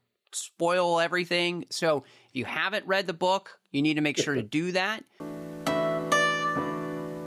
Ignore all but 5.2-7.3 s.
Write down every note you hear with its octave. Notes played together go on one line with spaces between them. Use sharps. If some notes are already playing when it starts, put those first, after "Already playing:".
Already playing: E3 A3 D4 F#4
E3 A3 D4 F#4 B4 E5
D5
E3 A3 D4 F#4 B4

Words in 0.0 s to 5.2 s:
spoil everything. So, if you haven't read the book, you need to make sure to do that